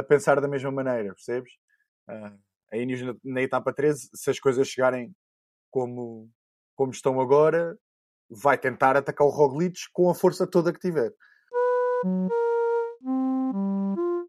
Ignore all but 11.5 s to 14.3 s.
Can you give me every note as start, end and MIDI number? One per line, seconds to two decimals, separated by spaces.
11.54 11.99 71
12.04 12.26 54
12.29 12.90 70
13.03 13.48 60
13.53 13.93 55
13.96 14.19 65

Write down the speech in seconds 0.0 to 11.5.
a pensar da mesma maneira, percebes? Uh, a Ineos na, na, etapa 13, se as coisas chegarem como, como estão agora, vai tentar atacar o Roglic com a força toda que tiver.